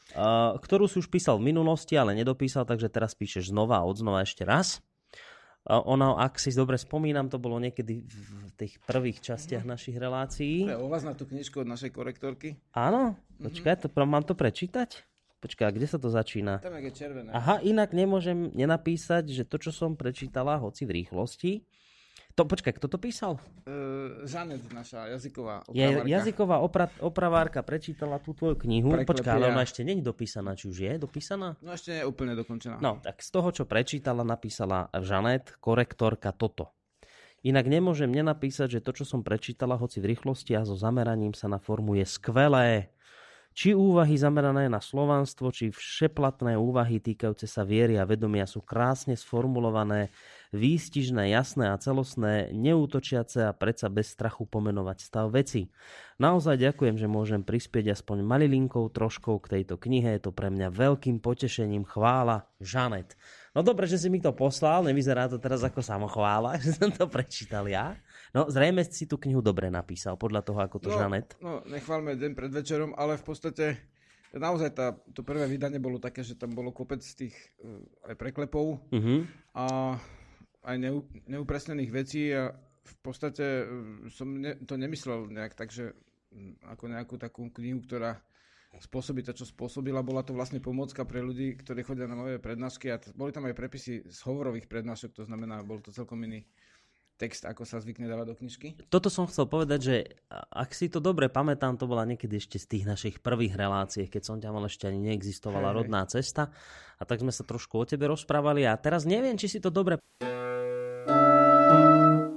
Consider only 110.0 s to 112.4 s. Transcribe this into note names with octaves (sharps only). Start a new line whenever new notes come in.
B2 A5
C#3 D4 E5
D#3 C#4 D#4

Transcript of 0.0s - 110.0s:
uh, ktorú si už písal v minulosti, ale nedopísal, takže teraz píšeš znova a odznova ešte raz. Ono, ak si dobre spomínam, to bolo niekedy v tých prvých častiach našich relácií. To je o vás na tú knižku od našej korektorky. Áno, počkaj, to, mám to prečítať? Počkaj, kde sa to začína? Tam je červené. Aha, inak nemôžem nenapísať, že to, čo som prečítala, hoci v rýchlosti, to, počkaj, kto to písal? Uh, Žanet, naša jazyková opravárka. Je, jazyková opra- opravárka prečítala tú tvoju knihu. Preklepia. Počkaj, ale ona ešte není dopísaná. Či už je dopísaná? No ešte nie je úplne dokončená. No, tak z toho, čo prečítala, napísala Žanet, korektorka toto. Inak nemôžem nenapísať, že to, čo som prečítala, hoci v rýchlosti a so zameraním sa na formu je skvelé. Či úvahy zamerané na slovanstvo, či všeplatné úvahy týkajúce sa viery a vedomia sú krásne sformulované, výstižné, jasné a celostné, neútočiace a predsa bez strachu pomenovať stav veci. Naozaj ďakujem, že môžem prispieť aspoň malilinkou troškou k tejto knihe, je to pre mňa veľkým potešením. Chvála, Žanet. No dobre, že si mi to poslal, nevyzerá to teraz ako samochvála, že som to prečítal ja. No zrejme si tú knihu dobre napísal, podľa toho, ako to no, Žanet. No, nechválme deň pred večerom, ale v podstate naozaj tá, to prvé vydanie bolo také, že tam bolo kopec tých uh, aj preklepov uh-huh. a aj neu, neupresnených vecí a v podstate uh, som ne, to nemyslel nejak tak, že um, ako nejakú takú knihu, ktorá spôsobí to, čo spôsobila. Bola to vlastne pomocka pre ľudí, ktorí chodia na moje prednášky a t- boli tam aj prepisy z hovorových prednášok, to znamená, bol to celkom iný text, ako sa zvykne dávať do knižky? Toto som chcel povedať, že ak si to dobre pamätám, to bola niekedy ešte z tých našich prvých relácií, keď som ťa mal ešte ani neexistovala hey, rodná cesta a tak sme sa trošku o tebe rozprávali a teraz neviem, či si to dobre